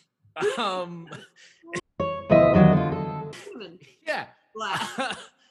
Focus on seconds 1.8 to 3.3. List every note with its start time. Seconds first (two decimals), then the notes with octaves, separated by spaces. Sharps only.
2.00 C#5
2.29 D2 B2 F3 E4 D#5 E5
2.53 D#2 B2 F#3 D4 D#5
2.72 D3 F4
2.92 A4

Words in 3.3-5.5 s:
yeah, lad.